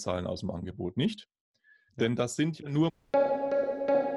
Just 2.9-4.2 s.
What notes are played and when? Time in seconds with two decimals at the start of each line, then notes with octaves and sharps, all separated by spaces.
3.14 C#4
3.51 C#4
3.88 C#4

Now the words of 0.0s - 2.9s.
Zahlen aus dem Angebot nicht. Denn das sind ja nur